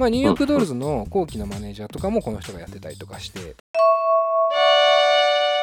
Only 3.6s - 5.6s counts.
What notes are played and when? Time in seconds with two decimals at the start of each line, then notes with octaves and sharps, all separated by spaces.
3.75 E5 C#6
4.53 D5 F#5